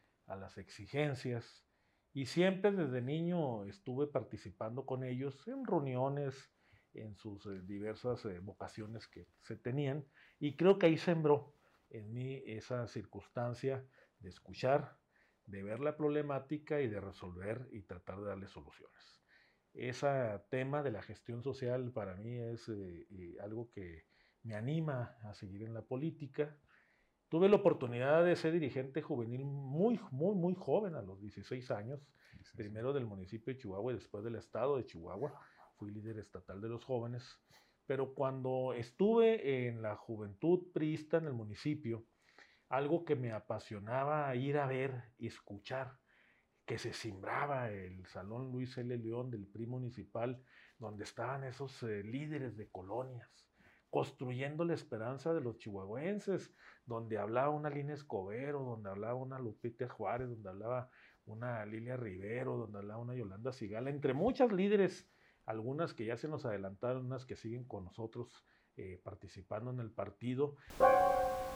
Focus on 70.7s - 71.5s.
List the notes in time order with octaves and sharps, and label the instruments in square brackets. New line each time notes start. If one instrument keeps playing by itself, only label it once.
[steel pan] C5 C#5 F#5 G5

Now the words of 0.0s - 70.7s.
a las exigencias. Y siempre desde niño estuve participando con ellos en reuniones, en sus eh, diversas vocaciones que se tenían. Y creo que ahí sembró en mí esa circunstancia de escuchar, de ver la problemática y de resolver y tratar de darle soluciones ese tema de la gestión social para mí es eh, eh, algo que me anima a seguir en la política. Tuve la oportunidad de ser dirigente juvenil muy, muy, muy joven, a los 16 años, primero del municipio de Chihuahua y después del estado de Chihuahua. Fui líder estatal de los jóvenes. Pero cuando estuve en la juventud priista en el municipio, algo que me apasionaba ir a ver y escuchar que se simbraba el Salón Luis L. León del PRI municipal, donde estaban esos eh, líderes de colonias, construyendo la esperanza de los chihuahuenses, donde hablaba una Lina Escobero, donde hablaba una Lupita Juárez, donde hablaba una Lilia Rivero, donde hablaba una Yolanda Sigala, entre muchas líderes, algunas que ya se nos adelantaron, unas que siguen con nosotros eh, participando en el partido